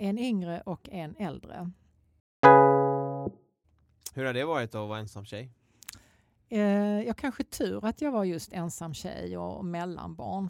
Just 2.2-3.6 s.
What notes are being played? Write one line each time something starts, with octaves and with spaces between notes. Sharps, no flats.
C#3 G#4 B4 G#5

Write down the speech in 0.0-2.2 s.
en yngre och en äldre.